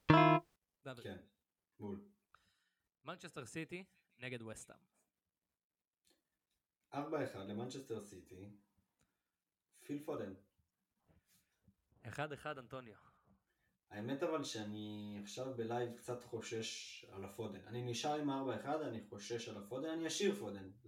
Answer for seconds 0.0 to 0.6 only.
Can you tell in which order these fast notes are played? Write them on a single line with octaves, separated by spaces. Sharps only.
D#3 E4 F4